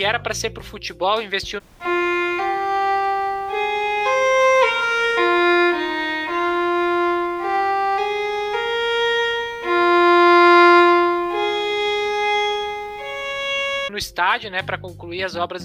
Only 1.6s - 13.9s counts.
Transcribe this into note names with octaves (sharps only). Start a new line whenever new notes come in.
F4
G4
G#4
C5
A#4
F4
D#4
F4
G4
G#4
A#4
F4
G#4
C#5